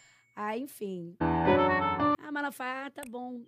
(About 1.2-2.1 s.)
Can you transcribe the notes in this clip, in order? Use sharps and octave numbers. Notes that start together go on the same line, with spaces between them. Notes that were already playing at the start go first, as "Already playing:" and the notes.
Already playing: E2 E3 D4
F#2 F#3 D4 B4
A4
F#4
A4
D4 D5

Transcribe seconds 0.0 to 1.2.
Aí, enfim.